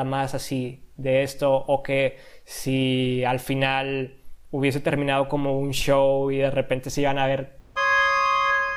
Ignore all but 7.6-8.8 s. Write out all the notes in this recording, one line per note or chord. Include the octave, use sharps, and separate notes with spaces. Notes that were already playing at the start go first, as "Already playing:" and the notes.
C#5 C6 D#6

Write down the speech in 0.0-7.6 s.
más así de esto o que si al final hubiese terminado como un show y de repente se iban a ver